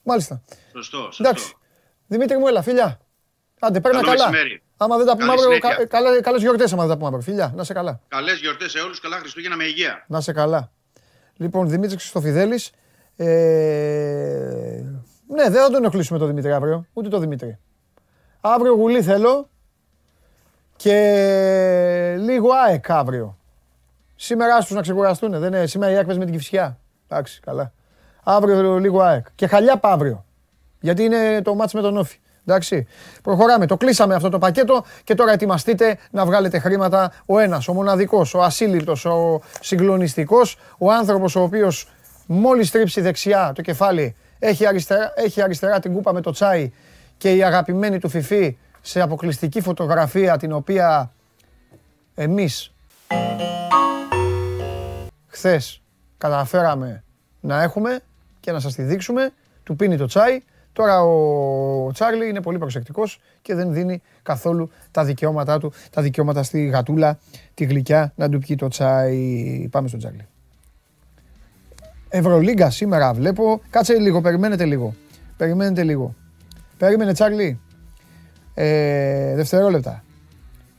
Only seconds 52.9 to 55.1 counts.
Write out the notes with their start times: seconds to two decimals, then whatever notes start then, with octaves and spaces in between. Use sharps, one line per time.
53.11 A#1 F3 G#3
53.39 F3
53.71 C#4 E4 A#5 C#6 D#6
54.12 F#2 B2 C#6
54.60 C#2